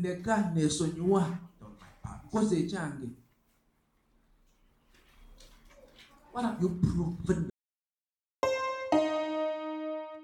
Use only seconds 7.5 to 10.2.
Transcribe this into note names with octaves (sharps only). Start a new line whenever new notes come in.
C5
D#4